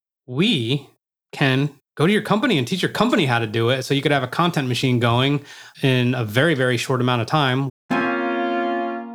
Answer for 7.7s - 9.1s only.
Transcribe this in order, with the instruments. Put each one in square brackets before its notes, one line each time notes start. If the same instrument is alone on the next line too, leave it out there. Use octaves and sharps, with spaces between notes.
[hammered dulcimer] A#3 [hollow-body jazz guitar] C4 G#5 [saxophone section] C#4 F4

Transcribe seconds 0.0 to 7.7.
we can go to your company and teach your company how to do it. So you could have a content machine going in a very, very short amount of time.